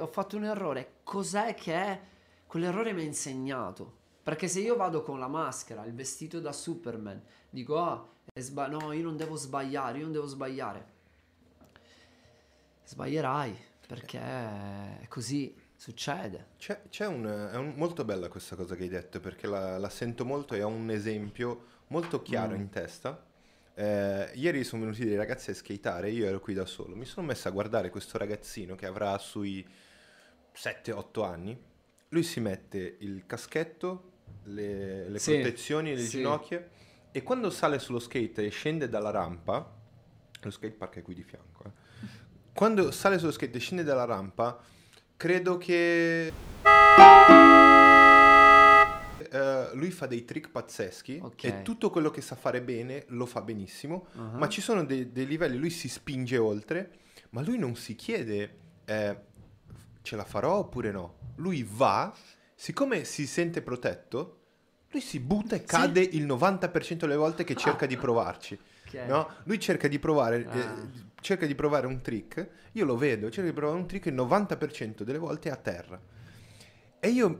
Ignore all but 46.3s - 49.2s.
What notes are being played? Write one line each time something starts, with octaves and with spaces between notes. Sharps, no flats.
G#4 E5
G4 G5 A#5
C#4 E4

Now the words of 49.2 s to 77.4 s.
eh, lui fa dei trick pazzeschi Ok. e tutto quello che sa fare bene lo fa benissimo, Uh-huh. ma ci sono dei, dei livelli, lui si spinge oltre, ma lui non si chiede eh, ce la farò oppure no. Lui va, siccome si sente protetto, lui si butta e cade il 90% delle volte che cerca di provarci. Ok. No? Lui cerca di provare Ah. eh, cerca di provare un trick, io lo vedo, cerca di provare un trick il 90% delle volte è a terra. E io